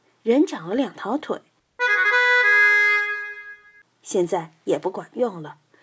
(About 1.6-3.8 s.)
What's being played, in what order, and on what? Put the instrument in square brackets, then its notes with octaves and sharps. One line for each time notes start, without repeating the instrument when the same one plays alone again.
[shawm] B4
G#4
F#4
G#4
B4
G#4